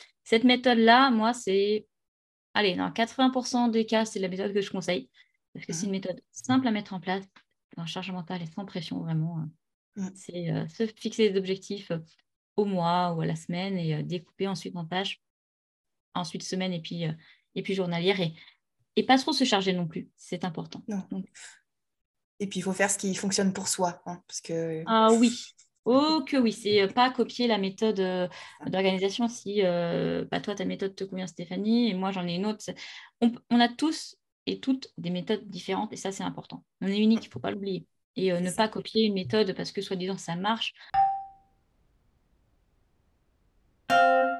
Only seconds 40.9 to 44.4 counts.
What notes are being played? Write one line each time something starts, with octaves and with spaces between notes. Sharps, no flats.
G5
C4 F5